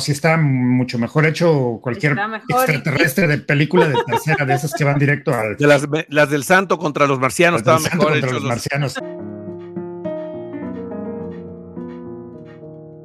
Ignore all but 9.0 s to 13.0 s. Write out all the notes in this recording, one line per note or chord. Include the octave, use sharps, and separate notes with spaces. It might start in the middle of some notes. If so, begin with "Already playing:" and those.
Already playing: F3 D#4
G#2
F3
F3
F3 D#4
A#2
D4
F#2 B3
A#3
F#2 G#3
A#3
F2
F2
F3 B3
A#2
D#3
D#3